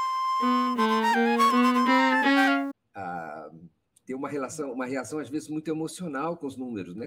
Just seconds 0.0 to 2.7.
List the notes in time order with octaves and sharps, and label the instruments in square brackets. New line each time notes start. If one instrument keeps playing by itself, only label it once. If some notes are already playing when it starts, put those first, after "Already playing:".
Already playing: [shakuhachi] C6
[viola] B3
[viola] A3 [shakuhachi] C6
[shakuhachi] C6
A#5
[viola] A#3 [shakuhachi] G5
[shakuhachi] G#5
C#6
[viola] B3 [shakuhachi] C6
[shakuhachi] C#6
C6
C6
[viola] C4 [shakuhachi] B5
[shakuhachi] A#5
A5
[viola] C#4 [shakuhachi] G#5
[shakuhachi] G5
F5